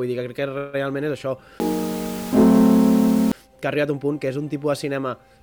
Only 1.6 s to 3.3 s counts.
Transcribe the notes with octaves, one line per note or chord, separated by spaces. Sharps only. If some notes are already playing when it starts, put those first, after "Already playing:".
Already playing: F#3 A#3 D#4 G#4
F#3 A3 C4